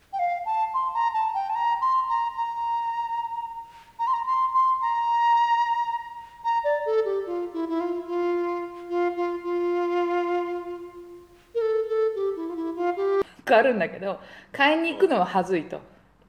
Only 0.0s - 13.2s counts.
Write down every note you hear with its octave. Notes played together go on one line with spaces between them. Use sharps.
G5
F5
A5
C6
A#5
A5
G5
A5
A#5
C6
A#5
A#5
A#5
C6
A#5
C6
C6
A#5
A#5
D5
A4
G4
F4
E4
E4
F4
F4
F4
F4
F4
A#4
A4
A4
G4
E4
F4
E4
F4
G4